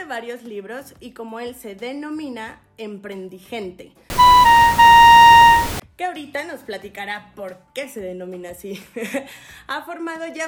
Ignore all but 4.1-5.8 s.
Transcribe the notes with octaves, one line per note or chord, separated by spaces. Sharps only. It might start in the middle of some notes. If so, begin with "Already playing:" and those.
B5
A#5
A#5